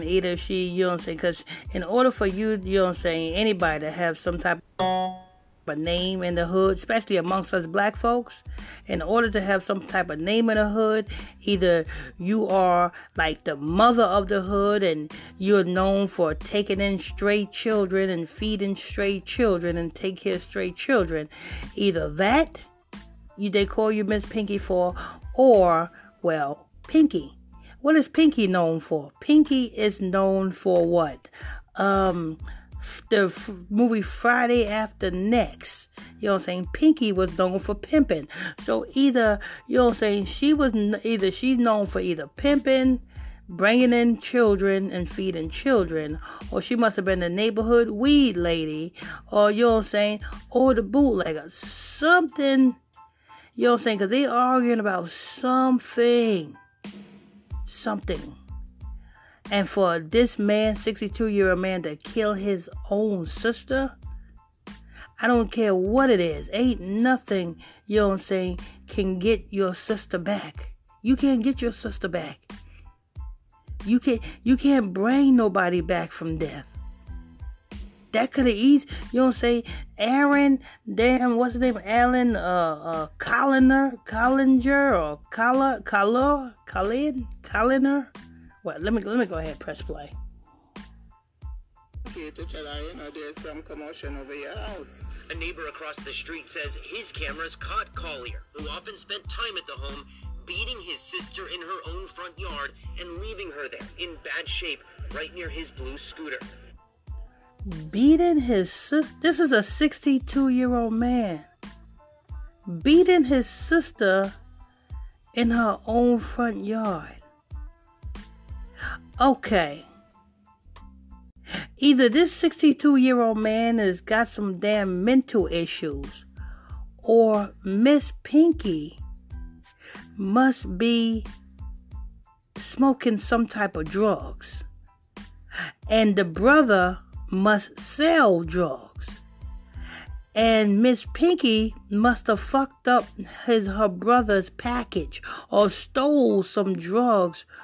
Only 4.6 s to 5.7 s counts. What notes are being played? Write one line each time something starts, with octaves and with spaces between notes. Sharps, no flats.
F#3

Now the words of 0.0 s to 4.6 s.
Either she, you know what I'm saying? Because in order for you, you know what I'm saying, anybody to have some type